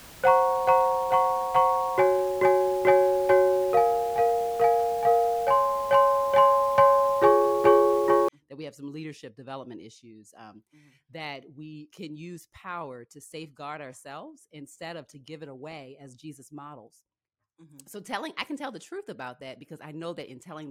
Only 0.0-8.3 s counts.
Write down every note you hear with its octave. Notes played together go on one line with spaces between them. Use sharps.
C5 F#5 A#5 C#6
C5 F#5 A#5 C#6
C5 F#5 A#5 C#6
C5 F#5 A#5 C#6
F#4 C#5 G#5
F#4 C#5 G#5
F#4 C#5 G#5
F#4 C#5 G#5
A#4 F5 G#5
A#4 F5 G#5
A#4 F5 G#5
A#4 F5 G#5
C#5 G#5 C6
C#5 G#5 C6
C#5 G#5 C6
C#5 G#5 C6
F4 G#4 C#5 G#5 C#6
F4 G#4 C#5 G#5 C#6
F4 G#4 C#5 G#5 C#6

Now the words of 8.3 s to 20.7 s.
that we have some leadership development issues, um, mm-hmm. that we can use power to safeguard ourselves instead of to give it away as Jesus models. Mm-hmm. So telling I can tell the truth about that because I know that in telling